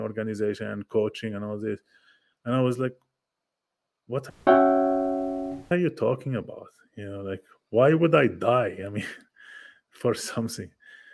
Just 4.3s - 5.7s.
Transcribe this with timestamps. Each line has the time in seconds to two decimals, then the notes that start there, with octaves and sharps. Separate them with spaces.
4.47 C#4 F#4 C#5 E5 F#5 G5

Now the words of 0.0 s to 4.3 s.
organization and coaching and all this? And I was like what